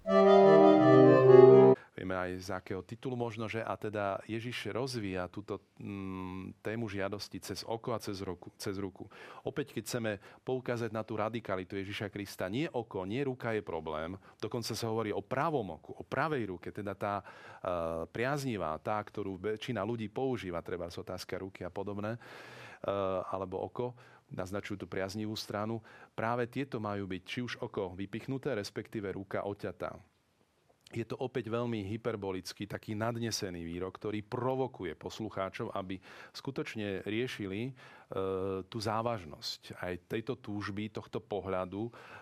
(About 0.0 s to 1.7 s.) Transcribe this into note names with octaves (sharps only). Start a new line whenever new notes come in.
G3 D5 E5
D#5 F5
D#3 D5 E5
D#5 F5
C3 D5 E5
D#5
C5 D5
C3
F#4 G#4
G3 G#4 A#4